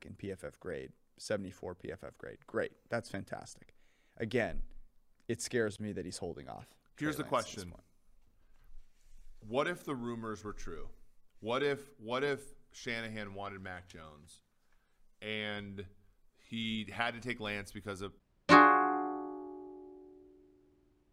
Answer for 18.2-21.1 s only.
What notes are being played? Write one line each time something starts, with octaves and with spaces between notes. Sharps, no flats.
D4 F4 F#4 G#4